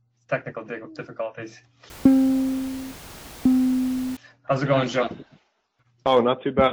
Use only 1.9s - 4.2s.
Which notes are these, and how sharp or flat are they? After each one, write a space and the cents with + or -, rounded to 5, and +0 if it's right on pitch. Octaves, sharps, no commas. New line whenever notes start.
C4 +15
C4 -35